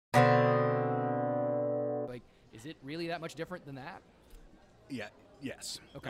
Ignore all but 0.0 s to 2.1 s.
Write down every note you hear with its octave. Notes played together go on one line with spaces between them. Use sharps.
B2 D3 A3 C4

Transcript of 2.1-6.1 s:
Like, is it really that much different than that? Yeah. Yes. Okay.